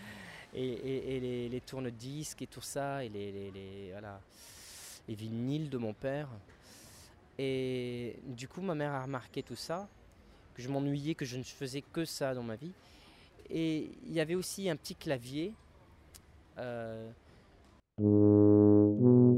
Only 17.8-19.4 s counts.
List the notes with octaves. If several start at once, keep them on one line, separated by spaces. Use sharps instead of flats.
G#2
B2